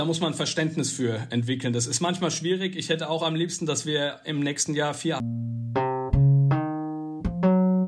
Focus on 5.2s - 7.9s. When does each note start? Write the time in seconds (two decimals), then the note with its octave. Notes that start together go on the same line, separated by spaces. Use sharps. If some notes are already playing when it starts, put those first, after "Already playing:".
Already playing: A#2
5.75 C3
6.13 C#3
6.51 D#3
7.25 F3
7.43 F#3